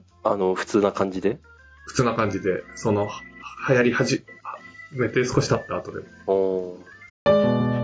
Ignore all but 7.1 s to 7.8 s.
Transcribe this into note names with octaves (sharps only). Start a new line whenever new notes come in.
G#3 D5
B2
B2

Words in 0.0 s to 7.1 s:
あの、普通な感じで？普通な感じで、その、流行り始めて少し経った後でも。